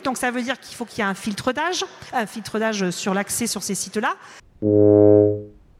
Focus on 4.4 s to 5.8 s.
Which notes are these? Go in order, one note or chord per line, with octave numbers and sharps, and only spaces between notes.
G#2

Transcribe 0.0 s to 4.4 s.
Donc ça veut dire qu'il faut qu'il y ait un filtre d'âge, un filtre d'âge sur l'accès sur ces sites-là,